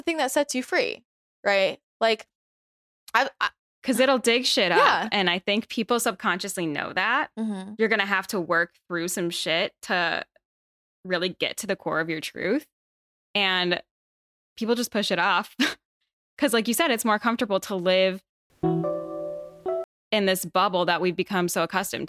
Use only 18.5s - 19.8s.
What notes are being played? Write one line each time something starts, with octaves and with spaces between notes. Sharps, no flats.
E3 E4 F#4
C5 D5
F#4 E5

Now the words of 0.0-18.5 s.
thing that sets you free, right? Like I, I because it'll dig shit yeah. up. And I think people subconsciously know that. Mm-hmm. You're going to have to work through some shit to really get to the core of your truth. And people just push it off. Because, like you said, it's more comfortable to live